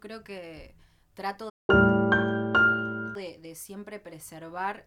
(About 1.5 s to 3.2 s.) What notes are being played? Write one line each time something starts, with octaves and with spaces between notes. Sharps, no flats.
A2 G3 F6
G6
F6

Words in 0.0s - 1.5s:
creo que trato